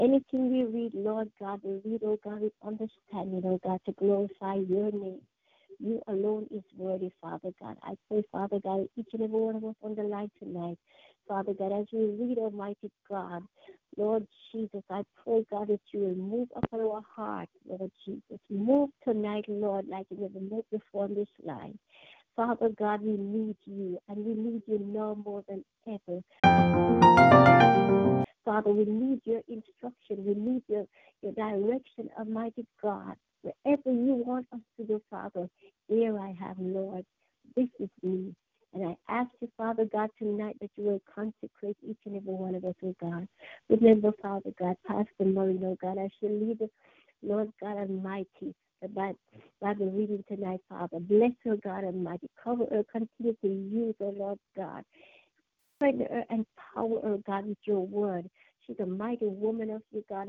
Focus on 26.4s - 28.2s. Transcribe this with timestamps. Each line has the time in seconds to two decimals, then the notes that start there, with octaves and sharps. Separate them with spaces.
26.44 F2 G5
26.58 F2
26.74 F3
26.88 A#3
27.02 F3 A#5
27.17 C3 F5
27.31 C3 D5
27.46 F3 F5
27.60 A#3 G5
27.74 G3
27.89 G3
28.04 C3